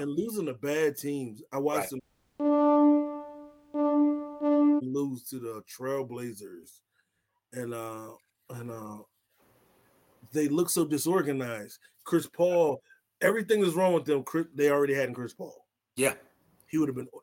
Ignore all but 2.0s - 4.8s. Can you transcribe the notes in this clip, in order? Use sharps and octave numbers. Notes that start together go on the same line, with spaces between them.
D4
D4
D4